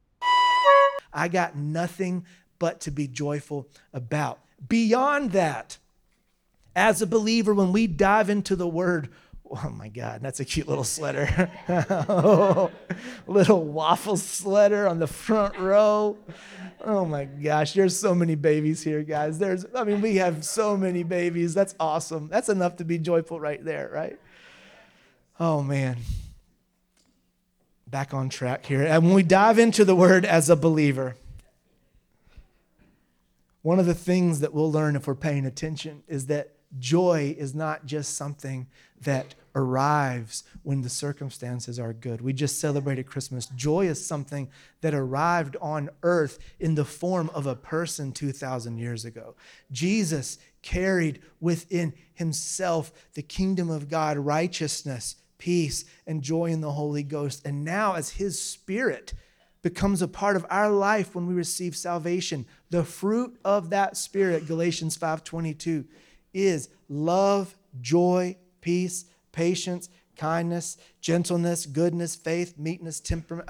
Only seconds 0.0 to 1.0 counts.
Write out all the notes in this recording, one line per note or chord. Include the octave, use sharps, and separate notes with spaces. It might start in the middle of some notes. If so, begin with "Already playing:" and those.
B5
C#5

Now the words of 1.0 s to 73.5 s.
I got nothing but to be joyful about. Beyond that, as a believer, when we dive into the word, Oh my God, that's a cute little sweater. little waffle sweater on the front row. Oh my gosh, there's so many babies here, guys. There's, I mean, we have so many babies. That's awesome. That's enough to be joyful right there, right? Oh man. Back on track here. And when we dive into the word as a believer, one of the things that we'll learn if we're paying attention is that joy is not just something that arrives when the circumstances are good. We just celebrated Christmas. Joy is something that arrived on earth in the form of a person 2,000 years ago. Jesus carried within himself the kingdom of God, righteousness, peace, and joy in the Holy Ghost. And now, as his spirit, becomes a part of our life when we receive salvation. The fruit of that spirit, Galatians 5:22, is love, joy, peace, patience, kindness, gentleness, goodness, faith, meekness, temperament.